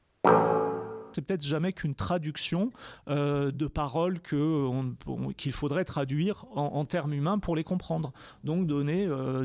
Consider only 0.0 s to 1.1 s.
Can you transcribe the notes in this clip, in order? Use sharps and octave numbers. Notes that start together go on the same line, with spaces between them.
A1 F#2